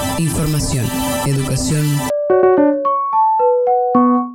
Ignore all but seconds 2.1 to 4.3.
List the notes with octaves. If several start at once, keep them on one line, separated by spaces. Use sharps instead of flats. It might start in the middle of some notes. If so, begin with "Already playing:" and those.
Already playing: D5
F#4 C#5
F#4
D4 C#5
C#6
A5
B4
F#5
B3 C#6